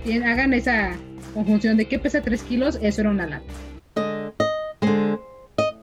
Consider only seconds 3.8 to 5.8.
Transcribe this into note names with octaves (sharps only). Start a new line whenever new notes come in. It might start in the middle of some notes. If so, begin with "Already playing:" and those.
D3 G#3 D#5
D#5
D3 G#3 C5
D#5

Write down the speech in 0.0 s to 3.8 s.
hagan esa conjunción de qué pesa 3 kilos, eso era una lata.